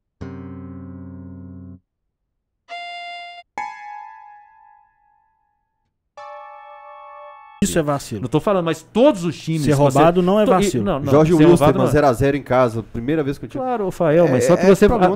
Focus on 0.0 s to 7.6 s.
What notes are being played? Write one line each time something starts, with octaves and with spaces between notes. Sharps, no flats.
F#2 C3
F5
G#5 A5 B5 C7 C#7
D5 G#5 A5 C#6 D6 E6